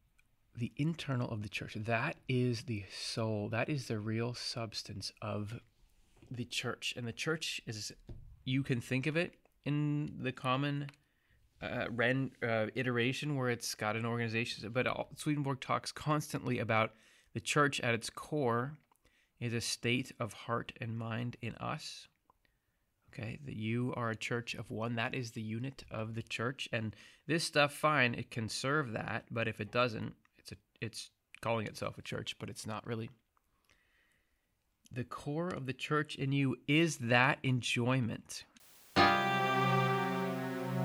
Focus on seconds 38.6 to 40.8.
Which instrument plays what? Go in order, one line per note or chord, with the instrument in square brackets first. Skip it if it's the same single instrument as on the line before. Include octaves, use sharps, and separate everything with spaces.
[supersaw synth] C3 F#3 [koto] G3 F4 G#4 [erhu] G4